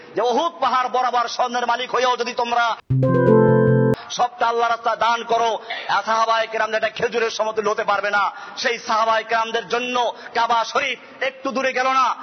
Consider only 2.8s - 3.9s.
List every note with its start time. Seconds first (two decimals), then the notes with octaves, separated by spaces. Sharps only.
2.90 C3
3.03 C5
3.08 F3
3.14 B4
3.26 A3 A4 C5
3.48 C3
3.67 C3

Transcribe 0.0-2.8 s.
যে অহুদ পাহাড় বরাবর স্বর্ণের মালিক হয়েও যদি তোমরা